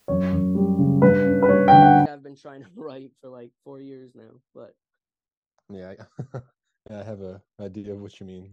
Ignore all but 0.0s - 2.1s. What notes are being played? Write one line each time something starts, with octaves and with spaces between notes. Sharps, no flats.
F#2 C#5
F#2
G3
C#3
G2 B4
C#4
B4
G3 C#5
D3 G5
F#5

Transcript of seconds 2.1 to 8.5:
I've been trying to write for like four years now. But yeah, I, yeah, I have a idea of what you mean